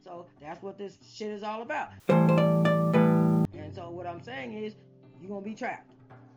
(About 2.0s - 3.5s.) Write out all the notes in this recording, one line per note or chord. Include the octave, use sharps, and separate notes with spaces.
A2 E3 G3 C5
C5
D5
D5
A2 E3 G3 B4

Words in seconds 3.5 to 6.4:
And so what I'm saying is, you're gonna be trapped.